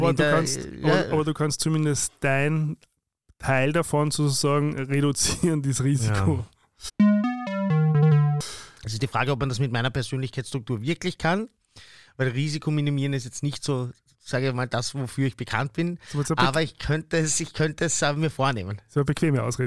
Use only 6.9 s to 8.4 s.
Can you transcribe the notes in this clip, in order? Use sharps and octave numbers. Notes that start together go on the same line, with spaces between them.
G#3
B3
G3
D#3
D3
D#3
D3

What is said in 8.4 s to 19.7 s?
Es ist die Frage, ob man das mit meiner Persönlichkeitsstruktur wirklich kann, weil Risiko minimieren ist jetzt nicht so, sage ich mal, das, wofür ich bekannt bin. So Aber ich könnte es, ich könnte es äh, mir vornehmen. so eine bequeme Ausrede.